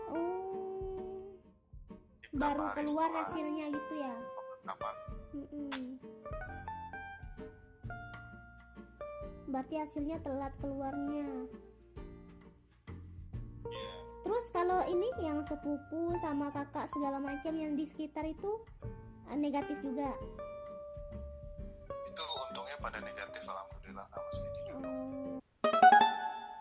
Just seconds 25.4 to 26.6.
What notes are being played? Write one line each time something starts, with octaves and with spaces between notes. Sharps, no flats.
D#5
E5
F#5
G#5
A5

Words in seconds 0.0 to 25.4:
Oh. Baru keluar hasilnya gitu ya? pemakaman. Mm-mm. berarti hasilnya telat keluarnya. Iya. terus kalau ini yang sepupu sama kakak segala macam yang di sekitar itu negatif juga. Itu untungnya pada negatif alhamdulillah nggak masih di oh.